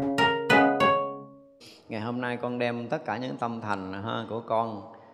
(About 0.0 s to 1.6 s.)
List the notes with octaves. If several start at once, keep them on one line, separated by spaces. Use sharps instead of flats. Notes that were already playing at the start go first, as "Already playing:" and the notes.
Already playing: C#3
A#4
C#3 G#3 B3 B4
C#5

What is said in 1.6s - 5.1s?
ngày hôm nay con đem tất cả những tâm thành ha, của con